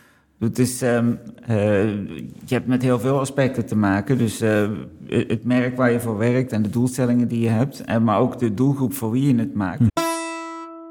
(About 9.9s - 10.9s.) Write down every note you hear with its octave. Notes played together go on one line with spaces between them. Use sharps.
E4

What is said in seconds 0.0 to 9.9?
Het is, ehm, eh, je hebt met heel veel aspecten te maken. Dus eh, het merk waar je voor werkt en de doelstellingen die je hebt. En, maar ook de doelgroep voor wie je het maakt. Mhm.